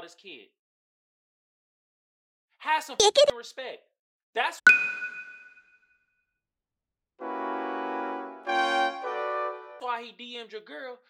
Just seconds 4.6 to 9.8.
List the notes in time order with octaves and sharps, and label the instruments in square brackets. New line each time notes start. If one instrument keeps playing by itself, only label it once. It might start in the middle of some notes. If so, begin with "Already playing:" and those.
[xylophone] F#6 D#7
[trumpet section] A#3 C#4 E4 F#4 G4 B4
A#3 C#4 F4 C#5 G5
F#4 A4 B4 D5